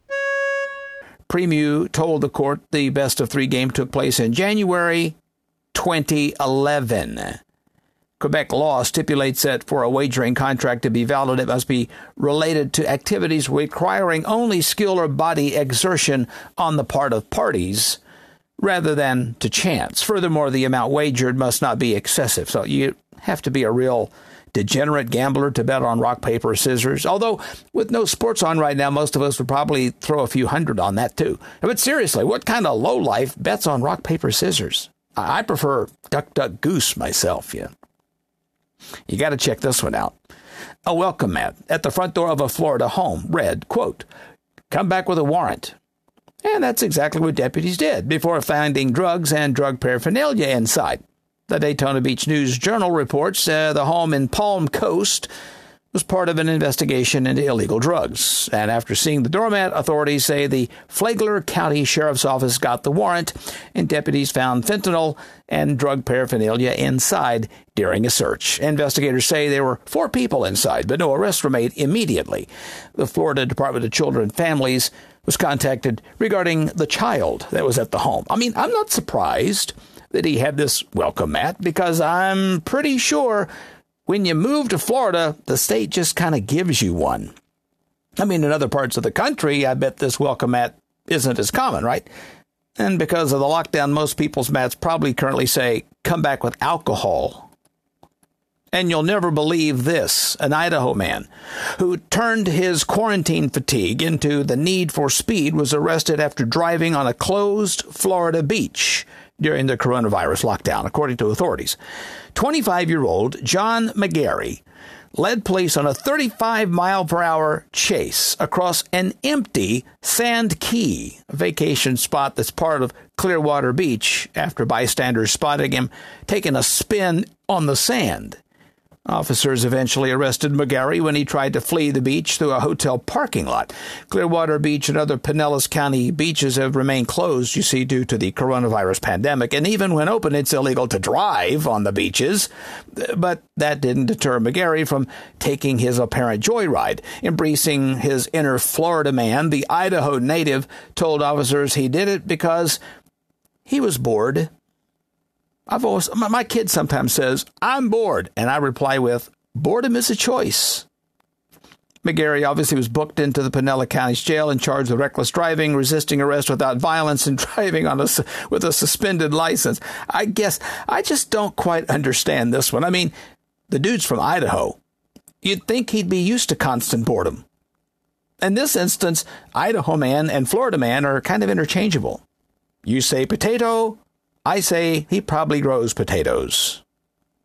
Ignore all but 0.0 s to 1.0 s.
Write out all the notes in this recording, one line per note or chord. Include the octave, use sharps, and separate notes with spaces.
C#5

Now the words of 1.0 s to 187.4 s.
Premieux told the court the best of three game took place in January 2011. Quebec law stipulates that for a wagering contract to be valid, it must be related to activities requiring only skill or body exertion on the part of parties rather than to chance. Furthermore, the amount wagered must not be excessive. So you have to be a real degenerate gambler to bet on rock, paper, scissors. Although, with no sports on right now, most of us would probably throw a few hundred on that too. But seriously, what kind of low life bets on rock, paper, scissors? I prefer duck, duck, goose myself, yeah. You got to check this one out. A welcome mat at the front door of a Florida home read, quote, come back with a warrant. And that's exactly what deputies did before finding drugs and drug paraphernalia inside. The Daytona Beach News Journal reports uh, the home in Palm Coast was part of an investigation into illegal drugs. And after seeing the doormat, authorities say the Flagler County Sheriff's Office got the warrant, and deputies found fentanyl and drug paraphernalia inside during a search. Investigators say there were four people inside, but no arrests were made immediately. The Florida Department of Children and Families was contacted regarding the child that was at the home. I mean, I'm not surprised that he had this welcome mat because I'm pretty sure when you move to Florida, the state just kind of gives you one. I mean, in other parts of the country, I bet this welcome mat isn't as common, right? And because of the lockdown, most people's mats probably currently say, come back with alcohol. And you'll never believe this an Idaho man who turned his quarantine fatigue into the need for speed was arrested after driving on a closed Florida beach during the coronavirus lockdown, according to authorities. 25 year old John McGarry led police on a 35 mile per hour chase across an empty Sand Key, vacation spot that's part of Clearwater Beach, after bystanders spotted him taking a spin on the sand. Officers eventually arrested McGarry when he tried to flee the beach through a hotel parking lot. Clearwater Beach and other Pinellas County beaches have remained closed, you see, due to the coronavirus pandemic. And even when open, it's illegal to drive on the beaches. But that didn't deter McGarry from taking his apparent joyride. Embracing his inner Florida man, the Idaho native told officers he did it because he was bored I've always, my, my kid sometimes says, I'm bored. And I reply with, boredom is a choice. McGarry obviously was booked into the Pinellas County's jail and charged with reckless driving, resisting arrest without violence, and driving on a, with a suspended license. I guess I just don't quite understand this one. I mean, the dude's from Idaho. You'd think he'd be used to constant boredom. In this instance, Idaho man and Florida man are kind of interchangeable. You say potato, I say he probably grows potatoes.